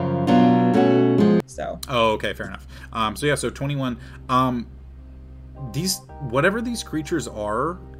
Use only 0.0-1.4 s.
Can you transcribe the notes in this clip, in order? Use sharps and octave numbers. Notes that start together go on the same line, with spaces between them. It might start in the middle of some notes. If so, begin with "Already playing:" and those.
Already playing: F#2 C#3 F3
B2 F#3 B3 D4 F4
B2 A3 C#4 F#4
F3 G#3